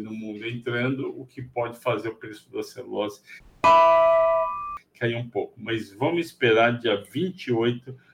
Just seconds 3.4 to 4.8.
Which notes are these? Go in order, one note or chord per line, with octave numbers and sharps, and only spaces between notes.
E5 B5 D6 D#7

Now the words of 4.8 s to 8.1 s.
cair um pouco. Mas vamos esperar, dia 28